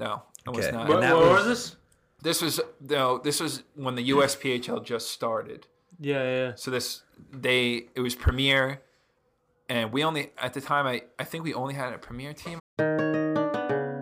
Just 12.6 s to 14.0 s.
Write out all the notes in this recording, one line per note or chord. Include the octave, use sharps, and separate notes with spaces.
D#3
C#5
D#5
D4
B3
C#3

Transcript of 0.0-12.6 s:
No, I was not. But- What, what was- was this? This was no, this was when the USPHL just started. Yeah, yeah. So this they it was Premier, and we only at the time I I think we only had a Premier team